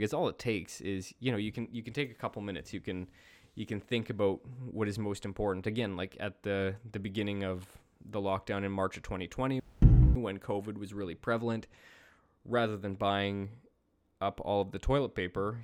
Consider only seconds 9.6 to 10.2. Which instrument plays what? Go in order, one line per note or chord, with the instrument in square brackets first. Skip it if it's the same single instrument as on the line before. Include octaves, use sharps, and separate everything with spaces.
[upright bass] B1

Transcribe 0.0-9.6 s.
because all it takes is you know you can you can take a couple minutes. You can you can think about what is most important. Again like at the the beginning of the lockdown in March of 2020